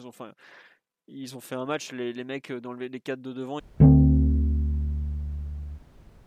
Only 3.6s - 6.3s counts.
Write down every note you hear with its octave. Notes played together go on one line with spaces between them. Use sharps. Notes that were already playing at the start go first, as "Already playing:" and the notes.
D2 D3 A#3 C4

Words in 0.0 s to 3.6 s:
ils ont fait ils ont fait un match, les, mecs dans le- les quatre de devant,